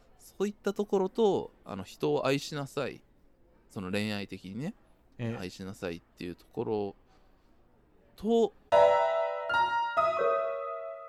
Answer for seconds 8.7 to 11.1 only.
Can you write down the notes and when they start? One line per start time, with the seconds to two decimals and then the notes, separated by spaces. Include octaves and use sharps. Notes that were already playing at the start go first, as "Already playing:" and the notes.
8.72 B4 D5 E5 G5 G#5 A#5
9.49 A#5 F6
9.97 E5 D#6
10.17 A#4 C#5 C#6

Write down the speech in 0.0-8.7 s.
そういったところとあの人を愛しなさい。その恋愛的にね。えー愛しなさいっていうところと